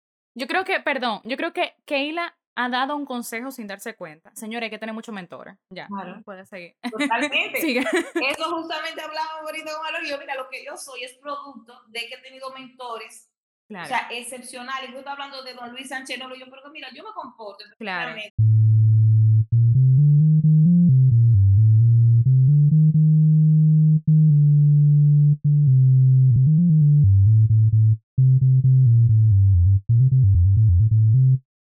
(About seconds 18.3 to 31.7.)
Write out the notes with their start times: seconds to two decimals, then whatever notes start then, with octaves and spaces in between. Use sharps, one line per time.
18.39 A2
19.52 A#2
19.75 C3
19.98 D3
20.20 D#3
20.44 D#3
20.66 F3
20.89 C3
21.11 A#2
21.34 G2
21.57 A2
21.80 A#2
22.26 C3
22.48 D3
22.71 D#3
22.94 D#3
24.07 D#3
24.30 D3
25.44 D3
25.67 C3
26.31 A#2
26.36 C3
26.47 D#3
26.58 F3
26.70 D#3
26.81 D3
27.04 G2
27.27 A2
27.50 A2
27.72 A2
28.18 C3
28.41 C3
28.64 C3
28.86 A#2
29.09 A2
29.32 G2
29.54 F2
29.66 G2
29.89 A#2
30.00 C3
30.12 C3
30.24 G2
30.35 F2
30.45 G2
30.57 A2
30.69 F2
30.80 A2
30.91 A2
31.14 C3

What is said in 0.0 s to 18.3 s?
yo creo que, perdón, yo creo que Keila ha dado un consejo sin darse cuenta. Señores, hay que tener muchos mentores. Ya, claro. puede seguir. Totalmente. Eso justamente hablamos ahorita con Alor. Yo, mira, lo que yo soy es producto de que he tenido mentores Claro. O sea, excepcionales. Yo estoy hablando de don Luis Sánchez Lolo. Yo, pero mira, yo me comporto claro.